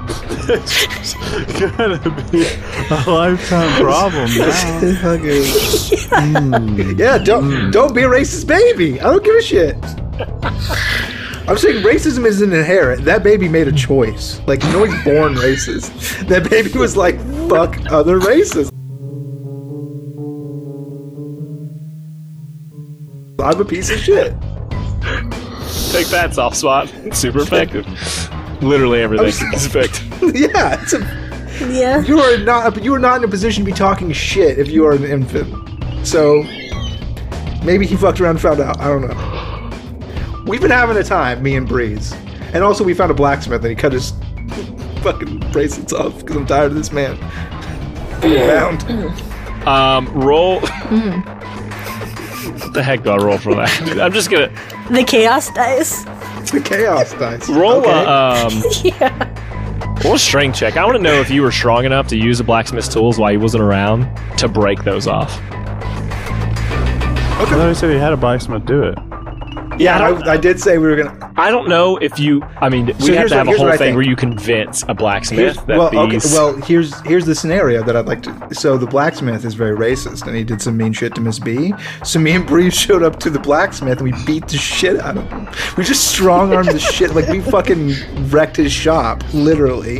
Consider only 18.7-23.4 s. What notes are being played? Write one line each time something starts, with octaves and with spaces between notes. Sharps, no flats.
C3
C#3
C#3
D3
C#3
C#3
D3
D3
C#3
C#3
C#3
D3
D#3
C#3
D3
C#3